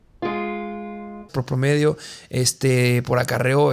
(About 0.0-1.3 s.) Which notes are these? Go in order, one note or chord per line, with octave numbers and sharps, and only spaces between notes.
G#3 F4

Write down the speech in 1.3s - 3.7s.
por promedio este, por acarreo